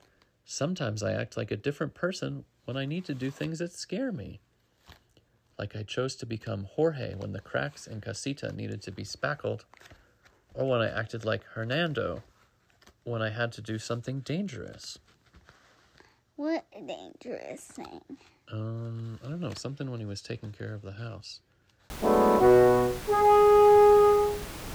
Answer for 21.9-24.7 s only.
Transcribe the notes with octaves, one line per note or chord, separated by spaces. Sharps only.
F#3 G#3 A3 B3 D4 E4
B2 F#4
G#4